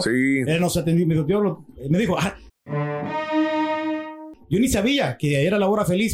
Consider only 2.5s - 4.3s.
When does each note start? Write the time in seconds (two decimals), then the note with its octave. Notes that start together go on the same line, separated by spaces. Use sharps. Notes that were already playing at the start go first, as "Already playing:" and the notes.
2.71 D3
3.08 D#4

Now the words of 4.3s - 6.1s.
yo ni sabía que era la hora feliz.